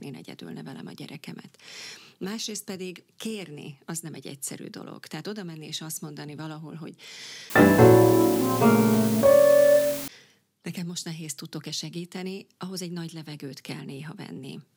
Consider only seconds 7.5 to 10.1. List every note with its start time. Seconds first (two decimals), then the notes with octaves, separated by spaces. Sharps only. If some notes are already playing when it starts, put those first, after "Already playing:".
7.56 G2 E3 C4 D#4 A6
7.78 A#1 F#3 E4 A4 C5
8.38 C4
8.61 C#3 A3 A#3
9.23 C#5 D5